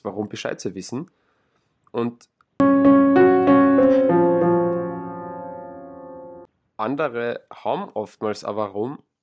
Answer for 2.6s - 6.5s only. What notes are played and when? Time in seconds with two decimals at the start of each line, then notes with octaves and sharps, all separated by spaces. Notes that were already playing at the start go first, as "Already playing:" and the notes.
Already playing: C#4
2.85 C#4
3.16 F#4
3.47 C#4
3.78 C4
4.09 F3
4.41 F3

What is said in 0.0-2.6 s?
Warum Bescheid zu wissen. Und